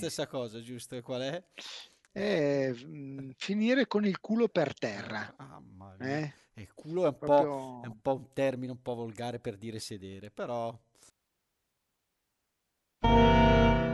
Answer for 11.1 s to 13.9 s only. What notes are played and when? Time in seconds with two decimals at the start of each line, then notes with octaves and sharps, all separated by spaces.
13.04 G1 C3 E3 A#3 E4 A#4